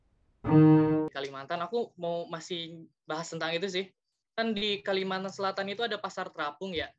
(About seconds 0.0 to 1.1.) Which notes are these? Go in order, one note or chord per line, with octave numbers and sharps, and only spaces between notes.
D#3